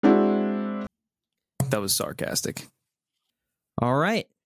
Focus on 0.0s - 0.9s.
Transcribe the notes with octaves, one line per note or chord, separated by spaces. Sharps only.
G#3 C4 D4 E4 F#4